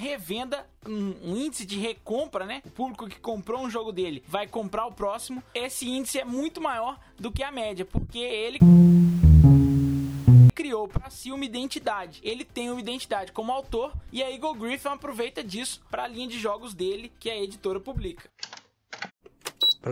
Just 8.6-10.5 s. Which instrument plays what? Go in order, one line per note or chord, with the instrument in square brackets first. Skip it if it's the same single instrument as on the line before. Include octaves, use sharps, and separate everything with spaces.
[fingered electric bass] F3
D#2
C#3
B2